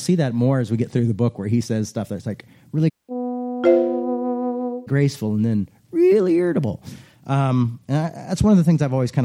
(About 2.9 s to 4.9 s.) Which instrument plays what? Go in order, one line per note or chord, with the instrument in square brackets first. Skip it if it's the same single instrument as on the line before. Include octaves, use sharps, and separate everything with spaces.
[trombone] B3
[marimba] F4 C5 E5